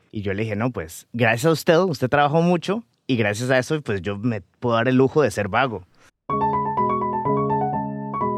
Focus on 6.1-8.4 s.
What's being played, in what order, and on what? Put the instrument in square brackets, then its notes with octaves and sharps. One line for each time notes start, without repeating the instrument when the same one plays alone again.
[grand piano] C#3 G#3 C#6
A5
B5
A5
B2 G#3 B5
C#6
B5
A5
C#3 B5
G#3
C#6
A5
F#5
C#3 G#3 A5
C#6
B2 G#3 B5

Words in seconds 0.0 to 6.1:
Y yo le dije, no, pues gracias a usted, usted trabajó mucho y gracias a eso, pues yo me puedo dar el lujo de ser vago.